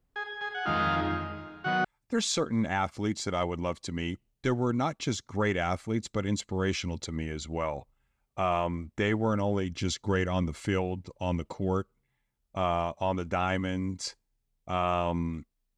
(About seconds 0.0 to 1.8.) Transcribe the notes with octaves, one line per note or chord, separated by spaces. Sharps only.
G#4 G#5
G#4 G#5
F#5
F2 D#3 G#3 D#4 F4 F5
D#3 F#3 B3 F#4 F#5